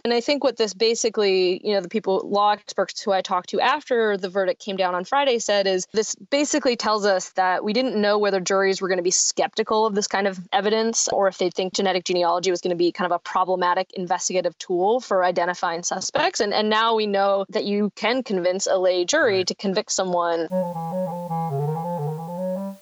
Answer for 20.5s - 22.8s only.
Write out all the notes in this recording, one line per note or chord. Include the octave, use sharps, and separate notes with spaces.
F#3
F3
E3
F#3
E3
F3
E3
C#3
D3
D#3
E3
F3
D3
D#3
E3
F3
F#3
G3